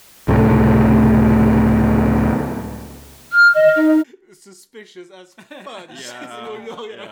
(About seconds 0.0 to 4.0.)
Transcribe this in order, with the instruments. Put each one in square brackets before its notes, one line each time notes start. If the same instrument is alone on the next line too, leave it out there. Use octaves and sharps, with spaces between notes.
[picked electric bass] C#2 A2 C3 A3
[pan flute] F6
D#5
D#4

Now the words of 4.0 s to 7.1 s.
suspicious as fudge. Ja, som hon gör genom ja.